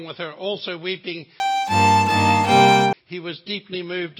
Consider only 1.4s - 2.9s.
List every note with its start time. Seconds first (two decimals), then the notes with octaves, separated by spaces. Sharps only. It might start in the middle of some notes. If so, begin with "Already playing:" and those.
Already playing: G5
1.68 G2 F3 A#3 A5
2.07 G2 D#3 A#3 A5
2.46 C3 G3 A#3 G5